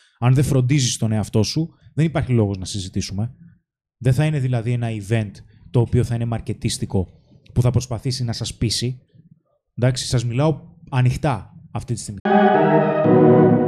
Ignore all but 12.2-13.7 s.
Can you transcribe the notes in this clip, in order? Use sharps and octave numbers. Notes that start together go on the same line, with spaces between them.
G3 G#3 G4 D#5 F#5 G#5
D#3 A#4 E5
D#5
A#2 D#3 F#3 B3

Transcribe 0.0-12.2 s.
Αν δεν φροντίζεις τον εαυτό σου, δεν υπάρχει λόγος να συζητήσουμε. Δεν θα είναι δηλαδή ένα event το οποίο θα είναι μαρκετίστικο που θα προσπαθήσει να σας πείσει. Εντάξει, σας μιλάω ανοιχτά αυτή τη στιγμή.